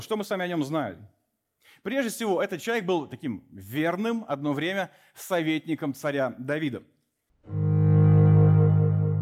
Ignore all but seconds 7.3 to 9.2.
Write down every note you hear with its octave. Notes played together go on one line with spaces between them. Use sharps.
G#2 D#3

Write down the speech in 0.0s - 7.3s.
Что мы с вами о нем знаем? Прежде всего, этот человек был таким верным, одно время, советником царя Давида.